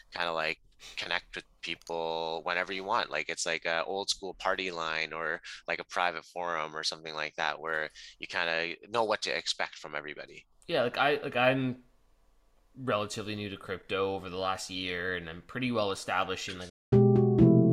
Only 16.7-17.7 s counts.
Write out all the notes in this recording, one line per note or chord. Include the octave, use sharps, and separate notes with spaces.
B2 G#3 G4
F#4
C3 F3 A3 E4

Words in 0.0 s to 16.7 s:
kind of like connect with people whenever you want. Like it's like a old school party line or like a private forum or something like that where you kind of know what to expect from everybody. Yeah like i like i'm relatively new to crypto over the last year and i'm pretty well established in like